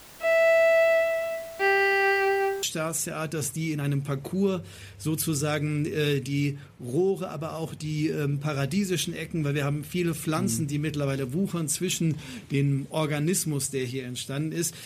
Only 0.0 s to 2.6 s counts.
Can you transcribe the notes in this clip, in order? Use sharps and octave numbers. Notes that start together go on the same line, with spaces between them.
E5
G4